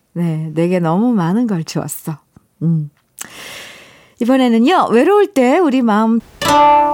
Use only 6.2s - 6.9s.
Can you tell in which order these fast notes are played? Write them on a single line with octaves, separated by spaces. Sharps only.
D5 E4 D4